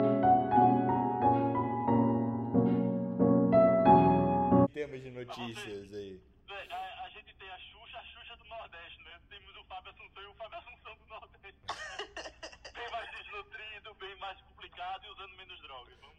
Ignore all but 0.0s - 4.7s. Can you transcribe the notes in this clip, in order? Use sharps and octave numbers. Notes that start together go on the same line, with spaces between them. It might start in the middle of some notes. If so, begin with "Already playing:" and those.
Already playing: B2 G#3 C#4 E5
F#5
G#5
B2 G#3 C#4 F#5
A#5
A#2 A#3 C#4 G#5
B5
A#2 A#3 C#4 A#5
B2 F#3 A#3 C#4
B2 F#3 A#3 C#4
E5
E2 B2 F#3 C#4 G#5
B2 F#3 C#4